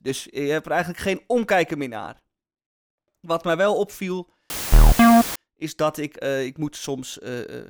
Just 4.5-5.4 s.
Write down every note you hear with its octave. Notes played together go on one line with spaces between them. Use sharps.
D#1
A#3